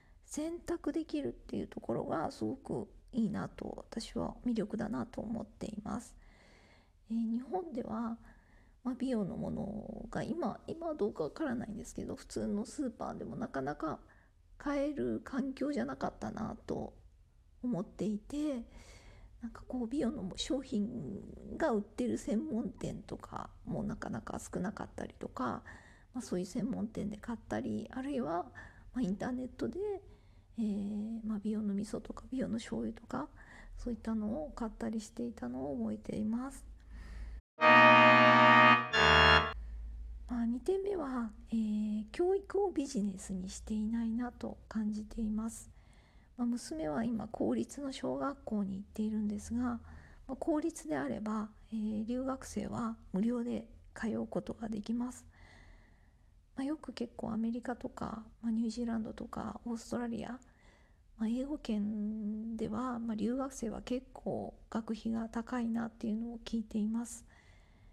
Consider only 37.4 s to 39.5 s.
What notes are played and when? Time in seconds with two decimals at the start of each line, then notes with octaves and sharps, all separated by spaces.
37.60 B2 A#3 D#4 D#5
38.93 D#2 A3 F6 G#6 A6